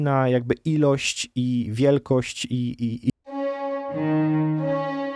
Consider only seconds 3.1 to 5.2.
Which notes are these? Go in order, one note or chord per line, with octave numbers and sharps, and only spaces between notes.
C#4
D#3
C#4